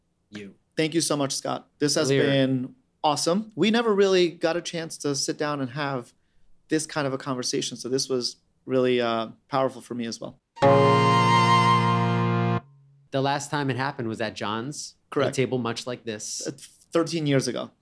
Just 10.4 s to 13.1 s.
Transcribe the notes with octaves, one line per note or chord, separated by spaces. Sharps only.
A#2 C#3 F3 A#5 C6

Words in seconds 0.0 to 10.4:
you. Thank you so much, Scott. This has Clear. been awesome. We never really got a chance to sit down and have this kind of a conversation. So this was really uh, powerful for me as well.